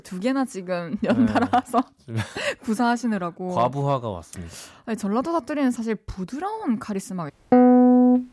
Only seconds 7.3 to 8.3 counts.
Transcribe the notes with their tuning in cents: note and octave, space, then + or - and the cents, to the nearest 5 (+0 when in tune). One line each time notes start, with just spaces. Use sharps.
B3 +15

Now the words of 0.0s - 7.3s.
두 개나 지금 연달아서 좀 구사하시느라고. 과부하가 왔습니다. 아니, 전라도 사투리는 사실 부드러운 카리스마가